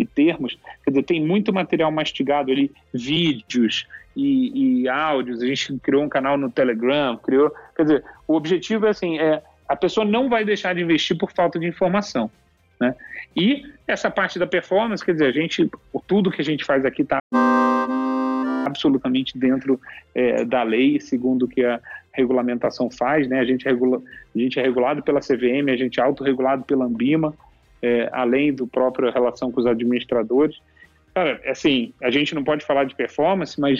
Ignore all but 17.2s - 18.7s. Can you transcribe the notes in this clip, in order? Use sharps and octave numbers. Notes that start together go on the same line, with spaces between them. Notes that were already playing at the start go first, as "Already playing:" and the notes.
B3 D#4 G4 C5
C4 D#4 G4 C5
E4 G4 A#4 D5